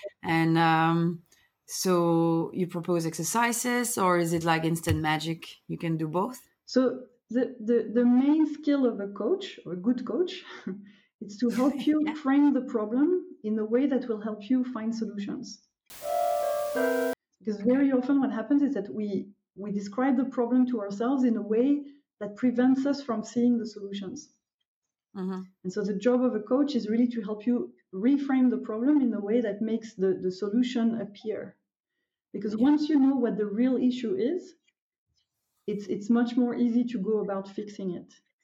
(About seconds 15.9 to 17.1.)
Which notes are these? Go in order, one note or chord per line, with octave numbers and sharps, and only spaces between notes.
D5 E5 F5
C#5
C4 A#4 B4 E5 G6